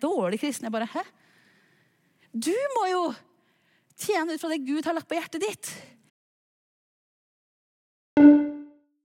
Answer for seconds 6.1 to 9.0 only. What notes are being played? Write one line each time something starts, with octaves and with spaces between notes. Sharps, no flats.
D4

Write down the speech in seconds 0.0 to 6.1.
dårlig kristen. Jeg bare, hæ? Du må jo tjene ut fra det Gud har lagt på hjertet ditt.